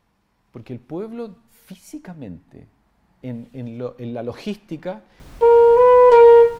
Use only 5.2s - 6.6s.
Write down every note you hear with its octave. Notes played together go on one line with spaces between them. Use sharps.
A#4
B4
A#4